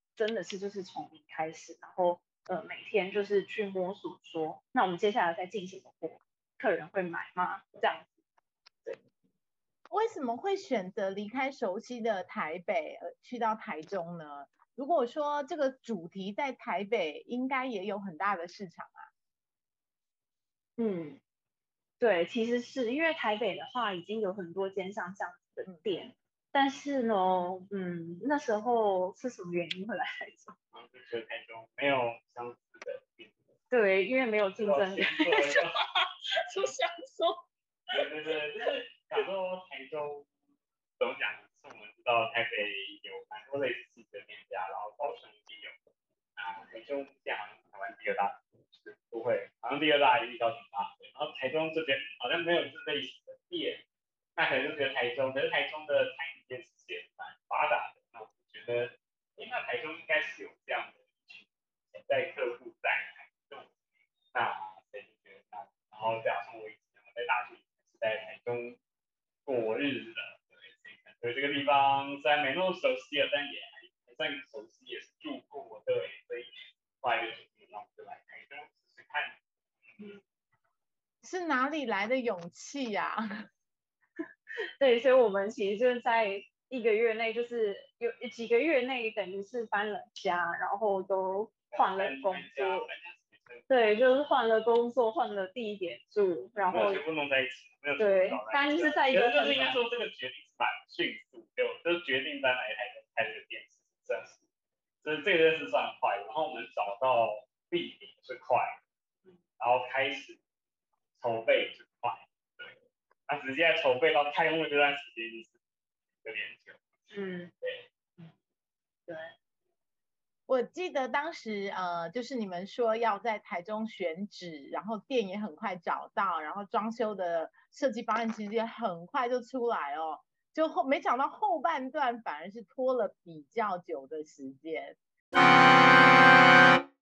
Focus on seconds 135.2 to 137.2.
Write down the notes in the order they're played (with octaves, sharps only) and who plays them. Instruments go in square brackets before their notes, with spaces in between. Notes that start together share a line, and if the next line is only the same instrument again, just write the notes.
[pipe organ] C#3 F3 B3 C4 F#5 G5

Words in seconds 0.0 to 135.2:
真的是就是从零开始，然后呃每天就是去摸索，说那我们接下来再进行的货，客人会买吗？这样子。对。为什么会选择离开熟悉的台北，而去到台中呢？如果说这个主题在台北，应该也有很大的市场啊。嗯，对，其实是因为台北的话，已经有很多间像这样子的店，但是呢，嗯，那时候是什么原因会来台中？就是台中没有相似的店。对，因为没有竞争力。就想说。对对对，就是想说台中怎么讲？是我们知道台北有蛮多类似的店家，然后高雄也有。啊，台中这样台湾第二大城市，不会，好像第二大一高雄大。然后台中这边好像没有这类型的店，那可能就觉得台中，可是台中的餐饮业其实也蛮发达的。那我觉得，那台中应该是有这样的一群潜在客户在台中。那所以就觉得，那然后加上我以前我在大学是在台中过日子的。所以这个地方虽然没那么熟悉了，但也还算熟悉，也是住过对，所以后来就决定让我就来台中试试看。嗯，是哪里来的勇气呀？对，所以我们其实就是在一一个月内就是有几个月内等于是搬了家，然后都换了工作，对，就是换了工作，换了地点住，然后全部弄在一起，没有对，但是在一个就是应该说这个决定是蛮迅速，就就决定搬来台开这个店是算是，所以这个是算快，然后我们找到地点是快，然后开始筹备是快，对，那直接筹备到开幕这段时间就是。有点久，嗯，对，嗯，对，我记得当时呃，就是你们说要在台中选址，然后店也很快找到，然后装修的设计方案其实也很快就出来哦，就后没想到后半段反而是拖了比较久的时间。